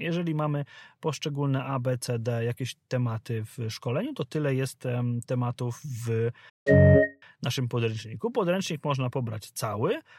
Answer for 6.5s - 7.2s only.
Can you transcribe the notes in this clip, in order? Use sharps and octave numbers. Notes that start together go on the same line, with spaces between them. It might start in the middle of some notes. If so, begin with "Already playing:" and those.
F#2 C#3 F#3 D#5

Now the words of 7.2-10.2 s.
naszym podręczniku. Podręcznik można pobrać cały,